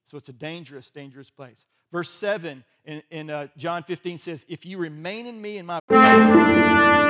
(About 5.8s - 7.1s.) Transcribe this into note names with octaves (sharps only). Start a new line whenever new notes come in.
A3 C4
A3
D4
E4
E4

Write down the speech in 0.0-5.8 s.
So it's a dangerous, dangerous place. Verse 7 in, in uh, John 15 says, If you remain in me and my